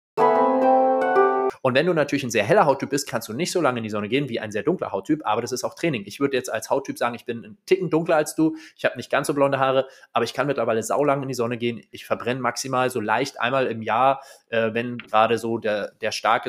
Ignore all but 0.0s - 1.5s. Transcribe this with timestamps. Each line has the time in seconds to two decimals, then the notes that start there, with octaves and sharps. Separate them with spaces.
0.17 A3 B3 G#5 B5
0.35 C4
0.61 C5 G5
1.01 F#5
1.15 G4